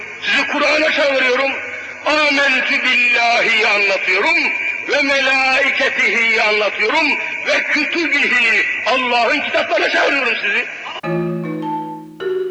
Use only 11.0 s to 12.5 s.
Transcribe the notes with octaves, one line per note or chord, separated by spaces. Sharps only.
E3 A3 E4 F4 C#5
D#4 B4
A5
F#4 G4 A#4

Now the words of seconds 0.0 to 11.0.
Sizi Kur'an'a çağırıyorum. Amentü billahi anlatıyorum ve melaiketihi anlatıyorum ve kütübihi Allah'ın kitaplarına çağırıyorum sizi.